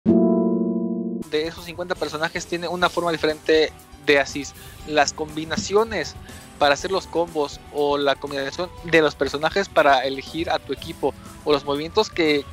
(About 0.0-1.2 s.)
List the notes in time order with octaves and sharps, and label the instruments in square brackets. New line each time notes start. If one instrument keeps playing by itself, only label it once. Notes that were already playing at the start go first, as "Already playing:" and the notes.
[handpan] F#3 A3 A#3 E4 F4